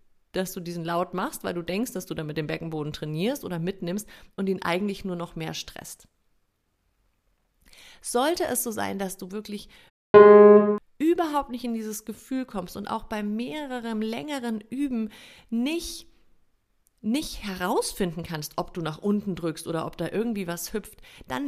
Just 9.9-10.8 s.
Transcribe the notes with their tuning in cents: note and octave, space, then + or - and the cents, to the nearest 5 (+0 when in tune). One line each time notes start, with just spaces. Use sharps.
G#3 +0 G4 +15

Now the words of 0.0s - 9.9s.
dass du diesen Laut machst, weil du denkst, dass du damit den Beckenboden trainierst oder mitnimmst und ihn eigentlich nur noch mehr stresst. Sollte es so sein, dass du wirklich